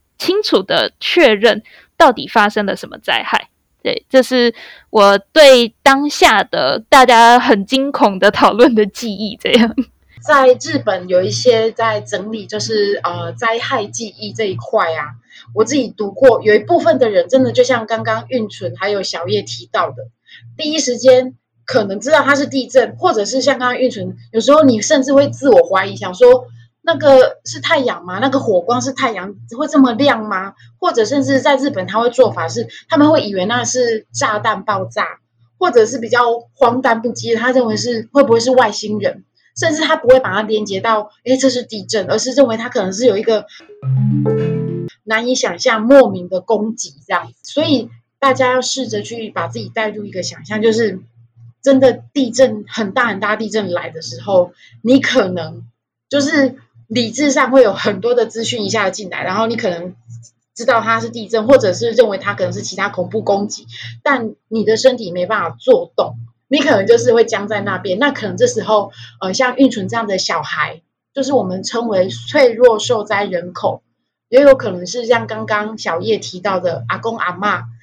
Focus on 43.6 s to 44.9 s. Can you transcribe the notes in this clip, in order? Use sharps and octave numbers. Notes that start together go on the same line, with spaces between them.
G#4
C3
G#3
D4
G#4 A4 C5
E3
B3
F4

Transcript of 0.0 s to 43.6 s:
清楚的确认到底发生了什么灾害。对，这是我对当下的大家很惊恐的讨论的记忆。这样，在日本有一些在整理，就是呃灾害记忆这一块啊。我自己读过，有一部分的人真的就像刚刚运存还有小叶提到的，第一时间可能知道它是地震，或者是像刚刚运存，有时候你甚至会自我怀疑，想说那个是太阳吗？那个火光是太阳会这么亮吗？或者甚至在日本他会做法是，他们会以为那是炸弹爆炸，或者是比较荒诞不羁，他认为是会不会是外星人？甚至他不会把它连接到，哎，这是地震，而是认为它可能是有一个